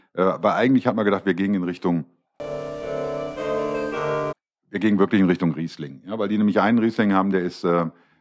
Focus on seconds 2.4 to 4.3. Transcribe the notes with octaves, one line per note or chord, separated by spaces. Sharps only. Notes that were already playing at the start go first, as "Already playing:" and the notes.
Already playing: D3 F#3 A3 C4 A#4 D5
D3 F#3 A3 C4
D3 A3 D#4 C5 D#5
A#4 D5
A4 C5
D3 A3 D#4 G4 A#4